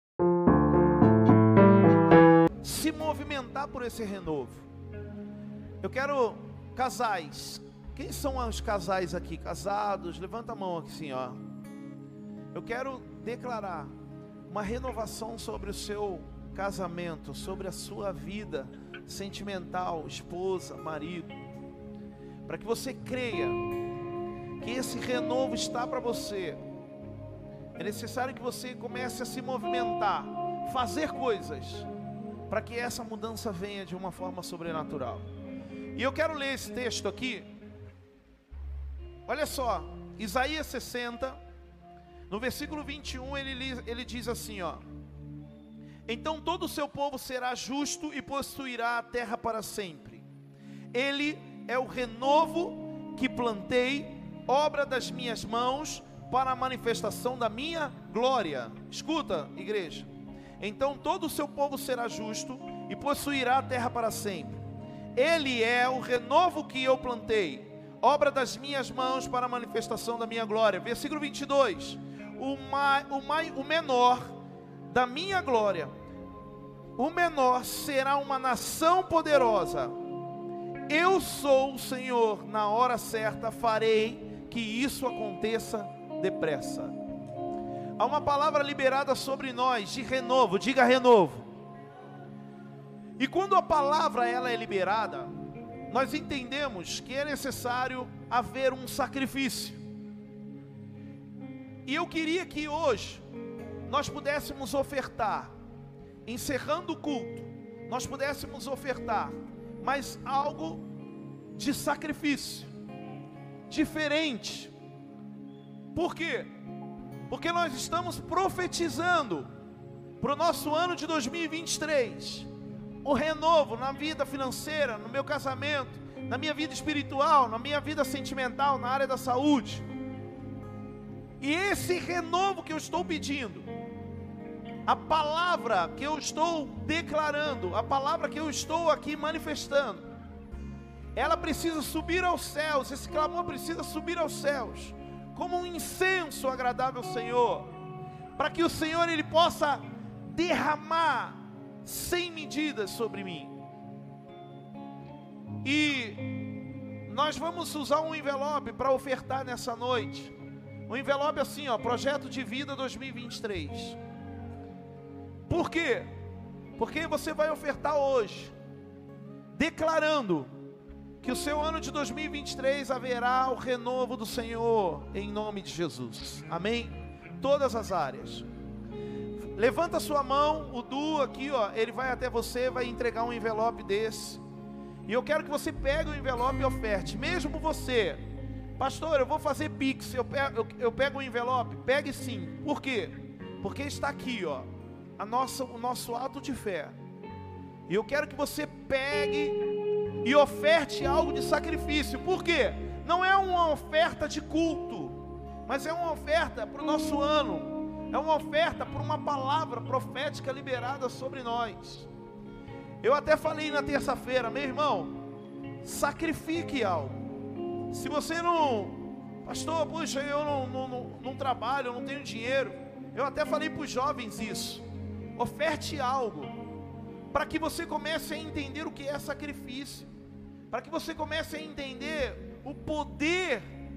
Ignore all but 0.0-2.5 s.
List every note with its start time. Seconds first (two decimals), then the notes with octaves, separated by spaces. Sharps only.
0.19 F3
0.47 D2
0.74 F3
1.02 A2
1.29 A2
1.57 G3
1.84 E3
2.11 E3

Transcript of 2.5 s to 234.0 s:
se movimentar por esse renovo. Eu quero casais. Quem são os casais aqui? Casados? Levanta a mão aqui, ó. Eu quero declarar uma renovação sobre o seu casamento, sobre a sua vida sentimental, esposa, marido, para que você creia que esse renovo está para você. É necessário que você comece a se movimentar, fazer coisas, para que essa mudança venha de uma forma sobrenatural. E eu quero ler esse texto aqui. Olha só, Isaías 60, no versículo 21, ele, ele diz assim: ó. Então todo o seu povo será justo e possuirá a terra para sempre. Ele é o renovo que plantei, obra das minhas mãos, para a manifestação da minha glória. Escuta, igreja. Então todo o seu povo será justo e possuirá a terra para sempre. Ele é o renovo que eu plantei, obra das minhas mãos para a manifestação da minha glória. Versículo 22. O, o, o menor da minha glória, o menor será uma nação poderosa. Eu sou o Senhor, na hora certa farei que isso aconteça depressa. Há uma palavra liberada sobre nós de renovo, diga renovo. E quando a palavra ela é liberada, nós entendemos que é necessário haver um sacrifício. E eu queria que hoje nós pudéssemos ofertar, encerrando o culto, nós pudéssemos ofertar, mas algo de sacrifício, diferente. Por quê? Porque nós estamos profetizando para o nosso ano de 2023 o renovo na vida financeira, no meu casamento, na minha vida espiritual, na minha vida sentimental, na área da saúde. E esse renovo que eu estou pedindo, a palavra que eu estou declarando, a palavra que eu estou aqui manifestando, ela precisa subir aos céus, esse clamor precisa subir aos céus, como um incenso agradável ao Senhor, para que o Senhor ele possa derramar sem medidas sobre mim. E nós vamos usar um envelope para ofertar nessa noite. Um envelope assim, ó, projeto de vida 2023. Por quê? Porque você vai ofertar hoje, declarando que o seu ano de 2023 haverá o renovo do Senhor, em nome de Jesus. Amém? Todas as áreas. Levanta sua mão, o Du aqui, ó, ele vai até você, vai entregar um envelope desse. E eu quero que você pegue o envelope e oferte, mesmo você. Pastor, eu vou fazer pix, eu pego, eu, eu pego o envelope, pegue sim. Por quê? Porque está aqui, ó, a nossa, o nosso ato de fé. E eu quero que você pegue e oferte algo de sacrifício. Por quê? Não é uma oferta de culto, mas é uma oferta para o nosso ano. É uma oferta por uma palavra profética liberada sobre nós. Eu até falei na terça-feira, meu irmão, sacrifique algo. Se você não, pastor, puxa, eu não, não, não, não trabalho, eu não tenho dinheiro. Eu até falei para os jovens isso. Oferte algo, para que você comece a entender o que é sacrifício, para que você comece a entender o poder